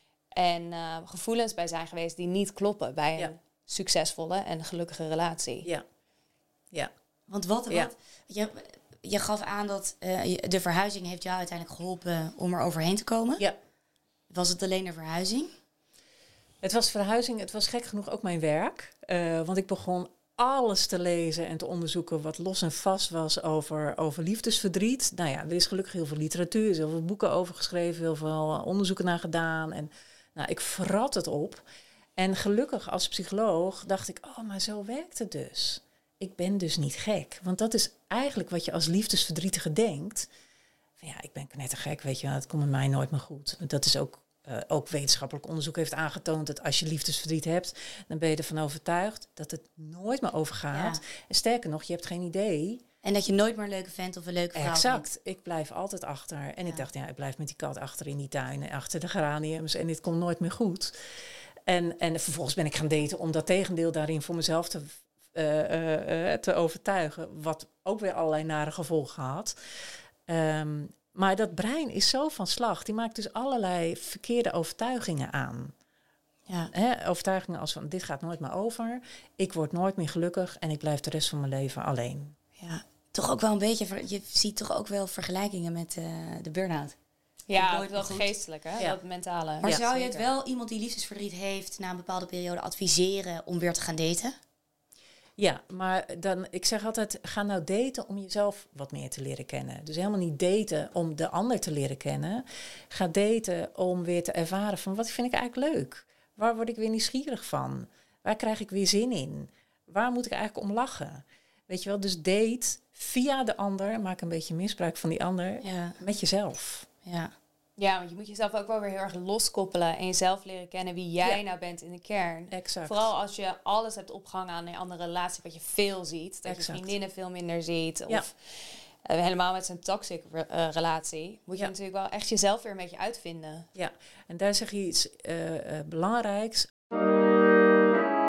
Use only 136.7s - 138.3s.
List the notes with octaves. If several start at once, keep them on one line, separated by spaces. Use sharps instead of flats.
G3 A#3 D#4
G#3 C#4 E4 G#4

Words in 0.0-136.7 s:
en eh, gevoelens bij zijn geweest die niet kloppen bij een Ja. succesvolle en gelukkige relatie. Ja. Ja. Want wat, Ja. wat je, je gaf aan dat eh, de verhuizing heeft jou uiteindelijk geholpen om er overheen te komen. ja. Was het alleen de verhuizing? Het was verhuizing, het was gek genoeg ook mijn werk. Eh, want ik begon alles te lezen en te onderzoeken wat los en vast was over, over liefdesverdriet. Nou ja, er is gelukkig heel veel literatuur, er zijn heel veel boeken over geschreven, heel veel eh, onderzoeken naar gedaan. En nou, ik vrat het op. En gelukkig als psycholoog dacht ik, oh, maar zo werkt het dus. Ik ben dus niet gek. Want dat is eigenlijk wat je als liefdesverdrietige denkt. Van ja, ik ben knettergek, weet je wel, het komt met mij nooit meer goed. Dat is ook, eh, ook wetenschappelijk onderzoek heeft aangetoond dat als je liefdesverdriet hebt, dan ben je ervan overtuigd dat het nooit meer overgaat. Ja. En sterker nog, je hebt geen idee. En dat je nooit meer een leuke vent of een leuke vrouw vindt. Exact, ik blijf altijd achter. En ik dacht, ja, ik blijf met die kat achter in die tuin, achter de geraniums en dit komt nooit meer goed. En, en vervolgens ben ik gaan daten om dat tegendeel daarin voor mezelf te, eh, eh, te overtuigen. Wat ook weer allerlei nare gevolgen had. Ehm, maar dat brein is zo van slag. Die maakt dus allerlei verkeerde overtuigingen aan. Ja. Hè, overtuigingen als van dit gaat nooit meer over. Ik word nooit meer gelukkig en ik blijf de rest van mijn leven alleen. ja. Toch ook wel een beetje, je ziet toch ook wel vergelijkingen met eh, de burn-out. Ja, dat meer goed. geestelijke, Ja. dat mentale. Maar Ja, zou je het wel iemand die liefdesverdriet heeft na een bepaalde periode adviseren om weer te gaan daten? Ja, maar dan, ik zeg altijd, ga nou daten om jezelf wat meer te leren kennen. Dus helemaal niet daten om de ander te leren kennen. Ga daten om weer te ervaren van wat vind ik eigenlijk leuk? Waar word ik weer nieuwsgierig van? Waar krijg ik weer zin in? Waar moet ik eigenlijk om lachen? Weet je wel, dus date via de ander, maak een beetje misbruik van die ander, Ja. met jezelf. Ja. Ja, want je moet jezelf ook wel weer heel erg loskoppelen en jezelf leren kennen wie jij Ja. nou bent in de kern. Exact. Vooral als je alles hebt opgehangen aan een andere relatie, wat je veel ziet. Dat Exact. je vriendinnen veel minder ziet. Of eh, helemaal met zo'n toxic re- eh, relatie. Moet je Ja. natuurlijk wel echt jezelf weer een beetje uitvinden. Ja, en daar zeg je iets eh, belangrijks.